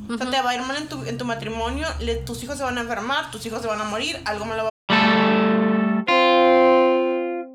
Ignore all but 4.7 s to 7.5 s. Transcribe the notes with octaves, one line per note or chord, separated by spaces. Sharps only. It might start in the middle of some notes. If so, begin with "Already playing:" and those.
G3 A3 A4
C4 F4